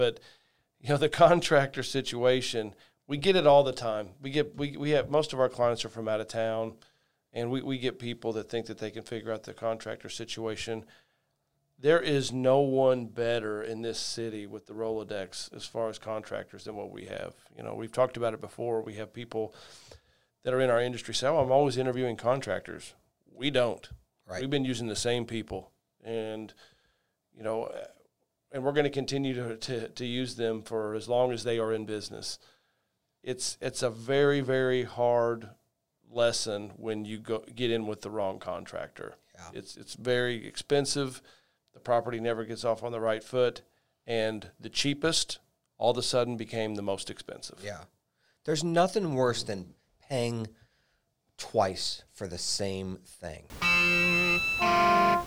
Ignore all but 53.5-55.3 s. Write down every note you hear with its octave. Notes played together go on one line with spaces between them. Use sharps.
F3 E6
G3 A3 F4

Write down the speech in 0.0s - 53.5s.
But you know the contractor situation, we get it all the time. We get we we have most of our clients are from out of town, and we we get people that think that they can figure out the contractor situation there is no one better in this city with the Rolodex as far as contractors than what we have. You know, we've talked about it before. We have people that are in our industry say, "Oh, I'm always interviewing contractors." We don't. Right. We've been using the same people, and you know, and we're going to continue to, to to use them for as long as they are in business. It's it's a very very hard lesson when you go get in with the wrong contractor. Yeah. It's it's very expensive. The property never gets off on the right foot, and the cheapest all of a sudden became the most expensive. Yeah. There's nothing worse than paying twice for the same thing.